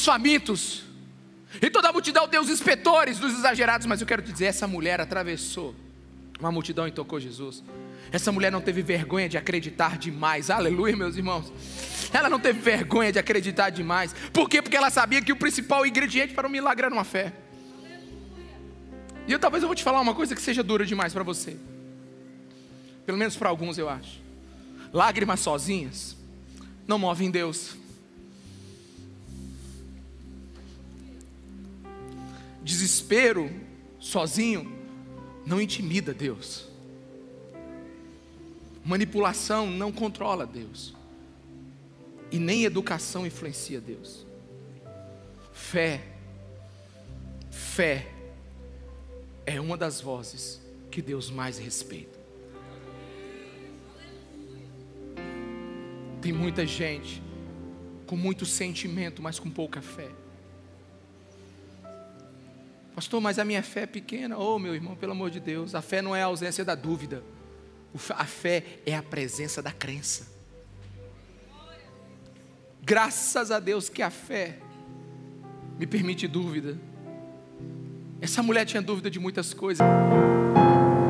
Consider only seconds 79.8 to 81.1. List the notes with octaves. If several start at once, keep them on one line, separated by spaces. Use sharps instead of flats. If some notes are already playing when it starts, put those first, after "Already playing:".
Already playing: F2 C3 F3 A#3 F5
F2 C3 F3 A#3
G1 F2 C3 F3 G#5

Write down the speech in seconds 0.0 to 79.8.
famintos, e toda a multidão tem os inspetores dos exagerados, mas eu quero te dizer: essa mulher atravessou uma multidão e tocou Jesus. Essa mulher não teve vergonha de acreditar demais, aleluia, meus irmãos. Ela não teve vergonha de acreditar demais. Por quê? Porque ela sabia que o principal ingrediente para um milagre era uma fé. E eu talvez eu vou te falar uma coisa que seja dura demais para você. Pelo menos para alguns eu acho. Lágrimas sozinhas não movem Deus. desespero sozinho não intimida Deus. Manipulação não controla Deus. E nem educação influencia Deus. Fé, fé é uma das vozes que Deus mais respeita. Tem muita gente com muito sentimento, mas com pouca fé. Pastor, mas a minha fé é pequena. Oh, meu irmão, pelo amor de Deus, a fé não é a ausência da dúvida. A fé é a presença da crença. Graças a Deus que a fé me permite dúvida. Essa mulher tinha dúvida de muitas coisas,